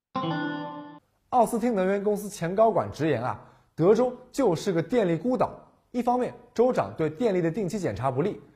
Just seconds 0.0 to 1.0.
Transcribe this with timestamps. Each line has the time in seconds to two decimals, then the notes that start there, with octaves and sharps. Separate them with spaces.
0.16 C4
0.23 E3
0.31 D4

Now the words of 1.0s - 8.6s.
奥斯汀能源公司前高管直言啊，德州就是个电力孤岛。一方面，州长对电力的定期检查不力；